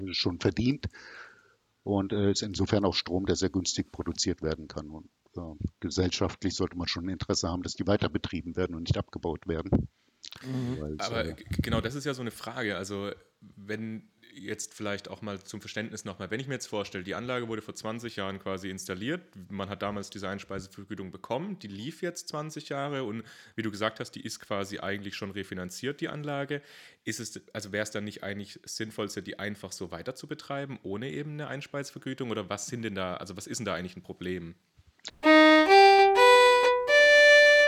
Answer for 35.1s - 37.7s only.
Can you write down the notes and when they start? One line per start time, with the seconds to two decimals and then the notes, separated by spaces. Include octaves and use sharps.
35.24 D#4
35.68 G4
36.16 B4
36.89 D5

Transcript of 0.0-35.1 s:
schon verdient. Und äh, ist insofern auch Strom, der sehr günstig produziert werden kann. Und äh, gesellschaftlich sollte man schon ein Interesse haben, dass die weiter betrieben werden und nicht abgebaut werden. Mhm. Aber äh, genau, das ist ja so eine Frage. Also wenn jetzt vielleicht auch mal zum Verständnis nochmal, wenn ich mir jetzt vorstelle, die Anlage wurde vor 20 Jahren quasi installiert, man hat damals diese Einspeisevergütung bekommen, die lief jetzt 20 Jahre und wie du gesagt hast, die ist quasi eigentlich schon refinanziert, die Anlage. Ist es, also wäre es dann nicht eigentlich sinnvollste, die einfach so weiter zu betreiben, ohne eben eine Einspeisevergütung? Oder was sind denn da, also was ist denn da eigentlich ein Problem?